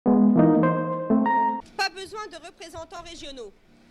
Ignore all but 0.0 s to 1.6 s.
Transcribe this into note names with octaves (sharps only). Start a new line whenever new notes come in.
G#3 B3
E3 A#3 D#4
C5
A3 C4
A#5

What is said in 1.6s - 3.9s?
Pas besoin de représentants régionaux.